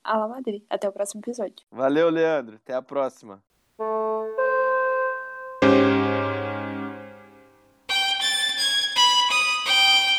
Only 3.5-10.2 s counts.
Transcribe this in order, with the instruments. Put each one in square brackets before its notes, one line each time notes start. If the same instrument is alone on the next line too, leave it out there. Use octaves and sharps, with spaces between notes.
[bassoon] A3
C5
[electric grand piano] G#2 C#4 G4 C5
[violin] G5
A6
G#6
B5
D#6
G5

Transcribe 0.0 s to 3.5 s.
Ala Madrid. Até o próximo episódio. Valeu, Leandro. Até a próxima.